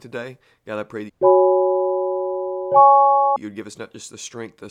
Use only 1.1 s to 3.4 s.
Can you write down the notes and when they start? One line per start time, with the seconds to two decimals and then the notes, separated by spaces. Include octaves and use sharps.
1.21 F#4 C#5 G#5 B5
2.72 C#5 G#5 C#6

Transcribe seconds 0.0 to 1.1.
today, God, I pray that